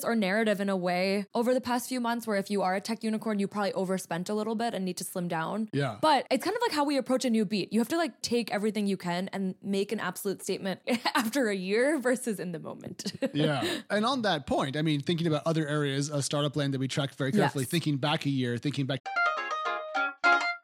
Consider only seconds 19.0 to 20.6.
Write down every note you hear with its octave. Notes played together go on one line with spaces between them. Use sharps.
G5
F5
D#5
C4 F4 G#4 C#5
D#5
A#3 F4 G#4
C#4 G4
C#4 F4 G#4 F5
D#5
F5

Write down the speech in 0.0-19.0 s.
or narrative in a way over the past few months where if you are a tech unicorn, you probably overspent a little bit and need to slim down. Yeah. But it's kind of like how we approach a new beat. You have to like take everything you can and make an absolute statement after a year versus in the moment. yeah. And on that point, I mean, thinking about other areas of startup land that we track very carefully, Yes. thinking back a year, thinking back